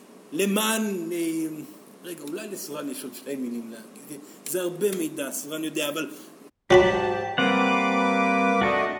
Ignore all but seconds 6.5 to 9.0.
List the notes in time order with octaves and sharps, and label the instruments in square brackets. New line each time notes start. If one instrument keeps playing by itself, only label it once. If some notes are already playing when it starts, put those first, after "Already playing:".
[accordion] G#2 A5 [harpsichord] F#3 F#4 B5 [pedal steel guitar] G4
[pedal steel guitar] G3 C4 F#5 [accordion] A#3 B4 D6
[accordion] A3 D4 D#5 [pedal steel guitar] F#4 A4